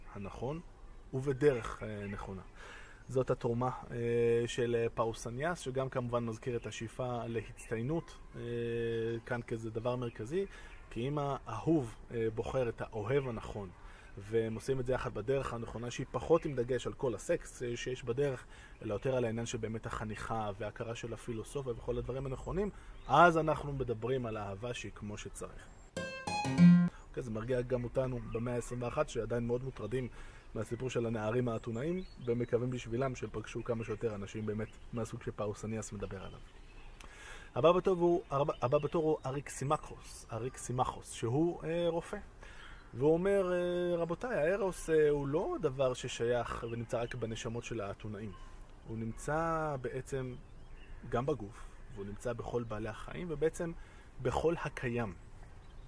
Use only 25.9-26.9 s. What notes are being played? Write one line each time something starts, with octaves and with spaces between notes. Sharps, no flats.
C5
G#5
C3
F3